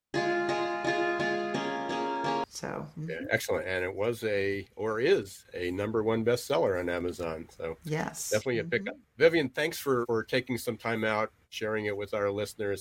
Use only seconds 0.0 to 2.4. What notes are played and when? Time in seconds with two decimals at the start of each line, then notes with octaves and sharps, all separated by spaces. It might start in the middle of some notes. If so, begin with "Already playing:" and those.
0.14 G#3 F4 G#4
0.49 G#3 F4 G#4
0.85 G#3 F4 G#4
1.20 G#3 F4 G#4
1.54 A#3 C#4 G#4
1.89 A#3 C#4 G#4
2.24 A#3 C#4 G#4